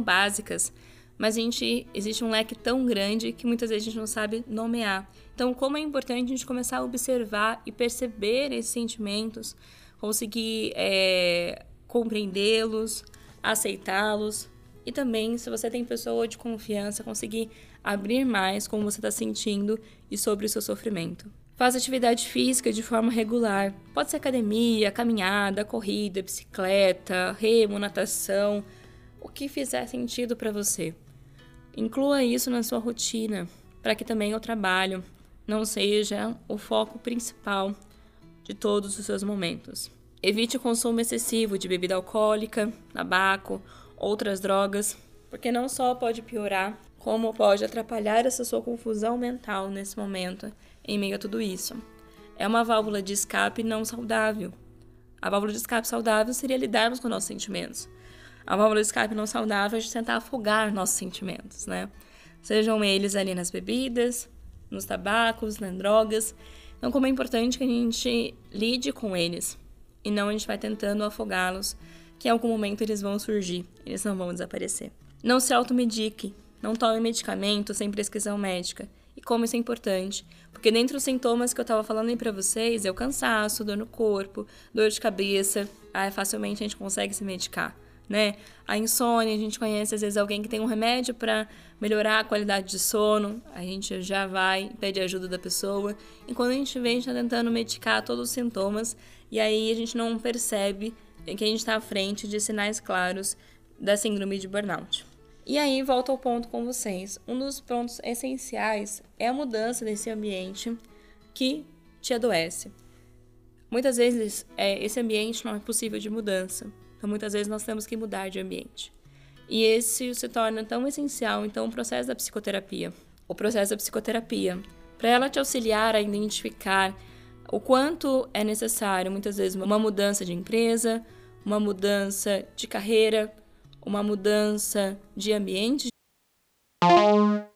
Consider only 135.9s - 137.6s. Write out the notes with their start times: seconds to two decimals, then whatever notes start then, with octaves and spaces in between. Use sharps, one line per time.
136.82 F3
136.89 F4
136.97 G#3